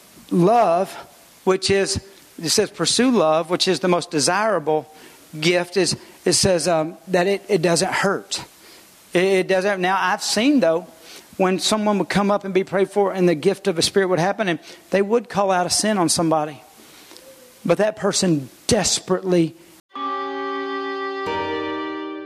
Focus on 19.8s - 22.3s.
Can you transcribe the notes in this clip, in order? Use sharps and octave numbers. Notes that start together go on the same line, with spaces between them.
C#4 G4 D6
D#4 A#4 D5